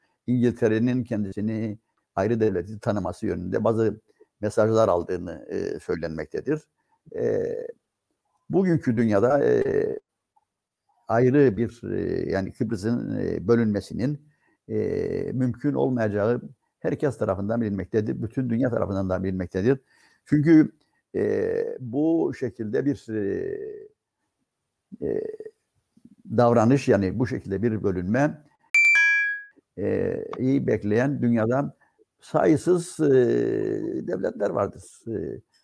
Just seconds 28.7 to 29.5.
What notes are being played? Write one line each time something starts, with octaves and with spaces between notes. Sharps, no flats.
D7
D7
G#6